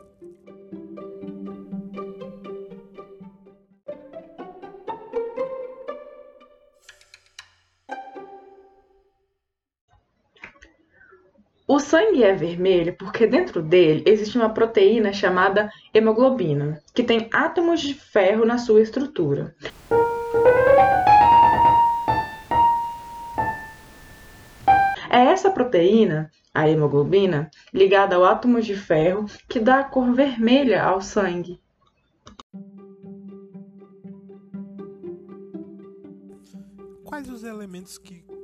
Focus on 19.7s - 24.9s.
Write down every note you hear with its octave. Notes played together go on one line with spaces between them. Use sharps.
A#4
A#4
B4
C5
C#5
G5
F#5
G#5
A#5
A#5
A5
A#5
A#5
A5
A#5
A5
G5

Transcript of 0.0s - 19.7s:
O sangue é vermelho porque dentro dele existe uma proteína chamada hemoglobina, que tem átomos de ferro na sua estrutura.